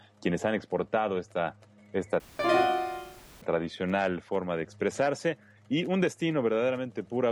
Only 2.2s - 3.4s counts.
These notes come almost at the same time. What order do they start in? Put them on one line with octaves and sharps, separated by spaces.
D5 F4 D#5 F#4